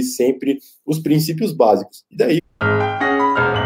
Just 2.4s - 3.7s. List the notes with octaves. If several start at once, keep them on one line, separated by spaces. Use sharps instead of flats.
G#1 G#3 F6
G5
C#4 G#4 F#5 A#6
B5
E1 C5 F6
D#1 G#1 F#7